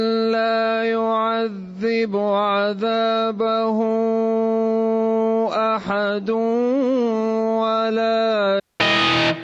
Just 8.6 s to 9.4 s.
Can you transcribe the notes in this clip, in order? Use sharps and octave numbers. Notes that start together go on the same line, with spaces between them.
E3 D#5